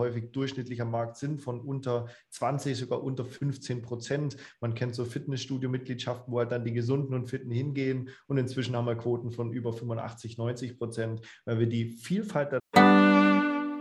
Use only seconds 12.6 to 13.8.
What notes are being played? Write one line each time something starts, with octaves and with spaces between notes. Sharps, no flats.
G3 B3 D4